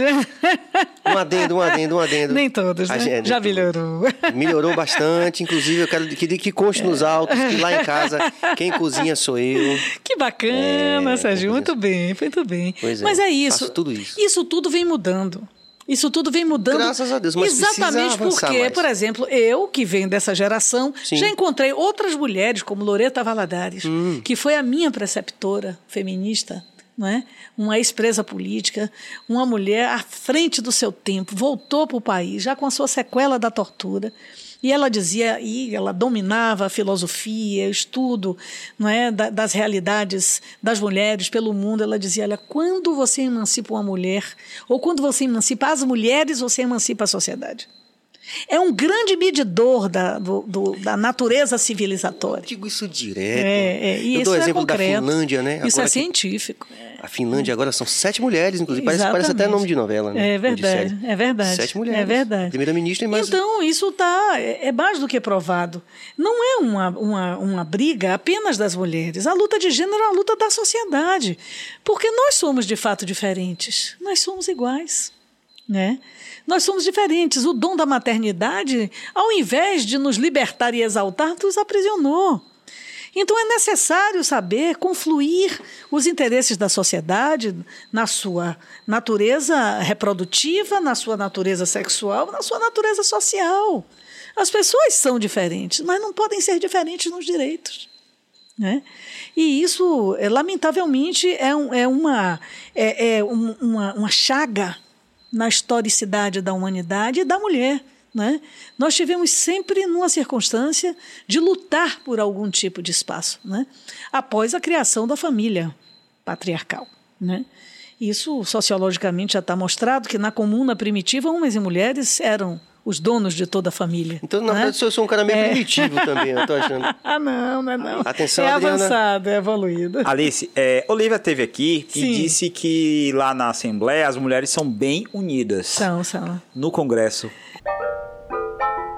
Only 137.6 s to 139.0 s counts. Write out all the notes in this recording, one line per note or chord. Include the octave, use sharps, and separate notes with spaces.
D5 E5 F5 G5 A#5 D6
A#4 B4 D5
C#4 F4 A4 B4
C5 E5 G#5 C6 E6
F4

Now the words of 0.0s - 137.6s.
Agora, um adendo, um adendo, um adendo. Nem todos, né? Gente, Já melhorou. Melhorou bastante, inclusive eu quero que, que conste nos autos que lá em casa quem cozinha sou eu. Que bacana, é, Sérgio, muito bem, muito bem. Pois é, Mas é isso. tudo isso. Isso tudo vem mudando. Isso tudo vem mudando. Graças a Deus, mas Exatamente porque, mais. por exemplo, eu, que venho dessa geração, Sim. já encontrei outras mulheres, como Loreta Valadares, hum. que foi a minha preceptora feminista, não é? uma ex-presa política, uma mulher à frente do seu tempo, voltou para o país, já com a sua sequela da tortura. E ela dizia, e ela dominava a filosofia, o estudo não é, das realidades das mulheres pelo mundo. Ela dizia: olha, quando você emancipa uma mulher, ou quando você emancipa as mulheres, você emancipa a sociedade. É um grande medidor da, do, do, da natureza civilizatória. Eu digo isso direto. É, é, e Eu dou o é exemplo é da Finlândia, né? Isso é agora é científico. A Finlândia agora são sete mulheres, inclusive. Parece, parece, até nome de novela, né? É verdade, é verdade. Sete mulheres. É verdade. Primeira-ministra e mais... Então, isso tá, é, é mais do que provado. Não é uma, uma, uma briga apenas das mulheres. A luta de gênero é uma luta da sociedade. Porque nós somos, de fato, diferentes. Nós somos iguais. Né? Nós somos diferentes. O dom da maternidade, ao invés de nos libertar e exaltar, nos aprisionou. Então é necessário saber confluir os interesses da sociedade na sua natureza reprodutiva, na sua natureza sexual, na sua natureza social. As pessoas são diferentes, mas não podem ser diferentes nos direitos. Né? E isso, é, lamentavelmente, é, um, é, uma, é, é um, uma, uma chaga na historicidade da humanidade e da mulher. Né? Nós tivemos sempre numa circunstância de lutar por algum tipo de espaço, né? após a criação da família patriarcal. Né? Isso sociologicamente já está mostrado que na comuna primitiva homens e mulheres eram os donos de toda a família. Então, na né? verdade, eu sou um cara meio é. primitivo também, eu tô achando. ah, não, não é não. Atenção, é Adriana. avançado, é evoluído. Alice, é, Olivia teve aqui e Sim. disse que lá na Assembleia as mulheres são bem unidas. São, são. No Congresso.